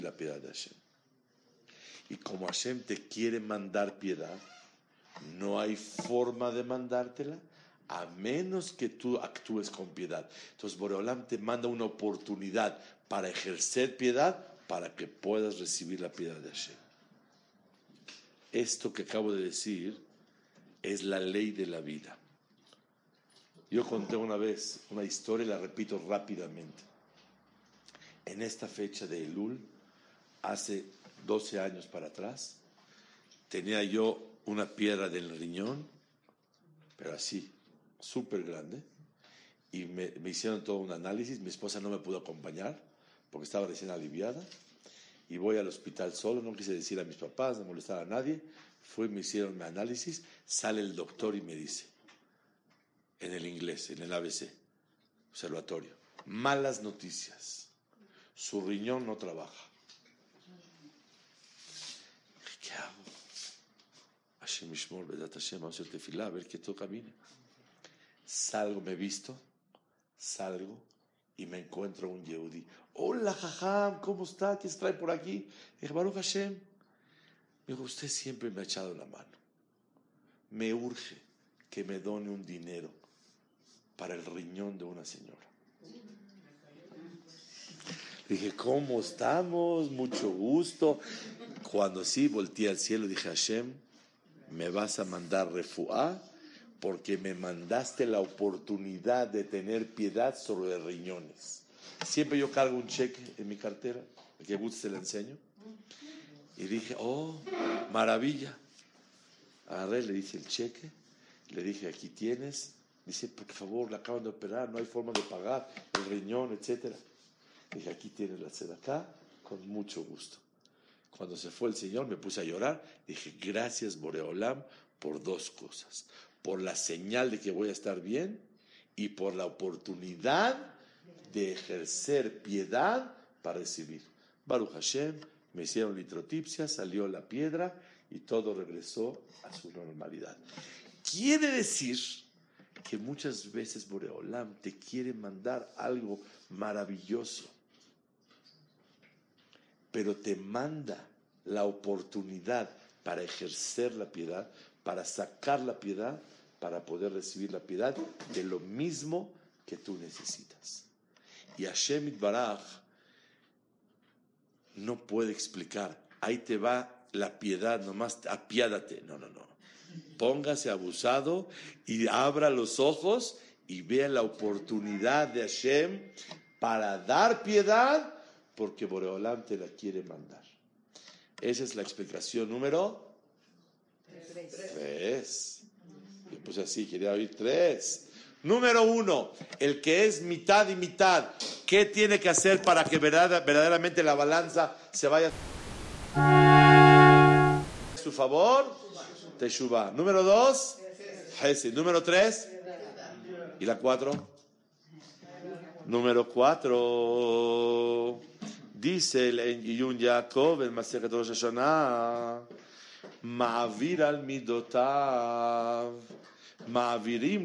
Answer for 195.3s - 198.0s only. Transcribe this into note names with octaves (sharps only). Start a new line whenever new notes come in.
D3 F#4 F5 G#5